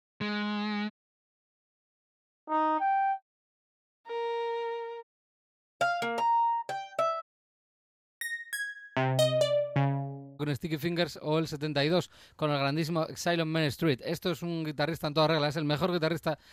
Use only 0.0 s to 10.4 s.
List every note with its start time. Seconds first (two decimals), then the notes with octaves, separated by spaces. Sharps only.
0.21 G#3
2.49 D#4
2.80 G5
4.07 A#4
5.81 F5
6.02 A#3
6.18 A#5
6.69 G5
6.99 E5
8.21 A#6
8.53 G#6
8.97 C3
9.19 D#5
9.41 D5
9.76 C#3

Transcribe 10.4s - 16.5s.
con Sticky Fingers o el 72 con el grandísimo Exile Main Street. Esto es un guitarrista en toda regla, es el mejor guitarrista